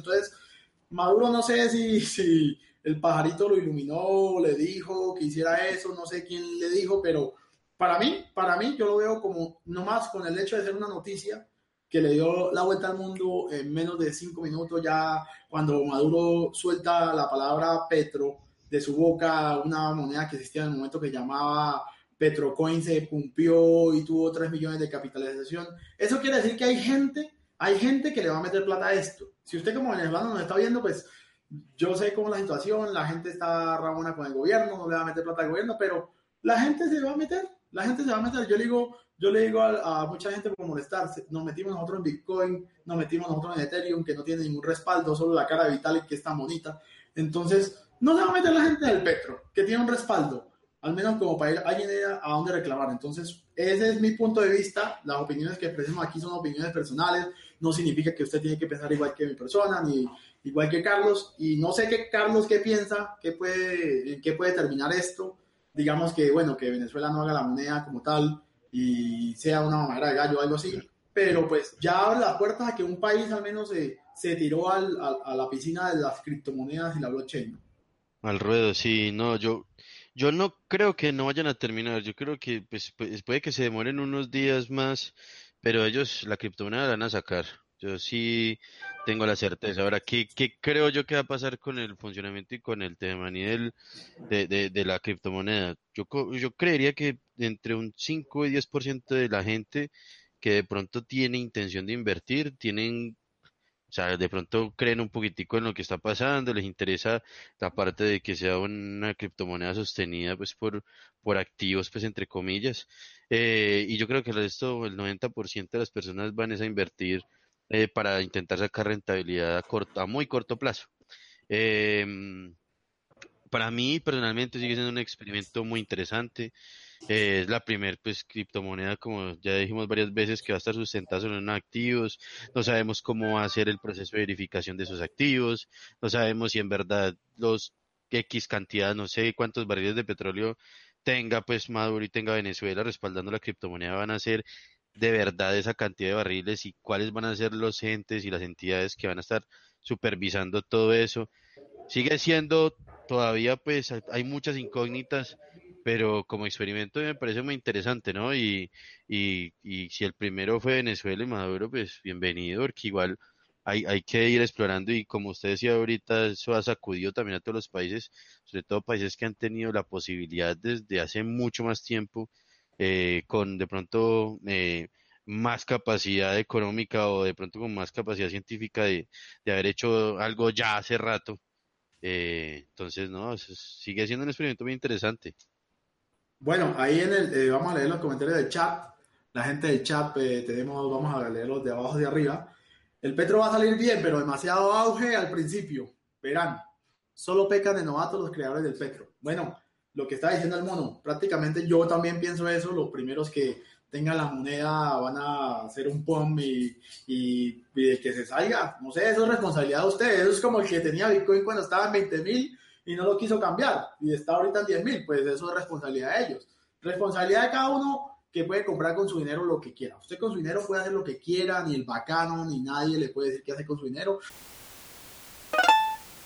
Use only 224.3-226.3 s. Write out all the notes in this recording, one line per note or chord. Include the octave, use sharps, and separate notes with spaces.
D#5
F#5
F5
A5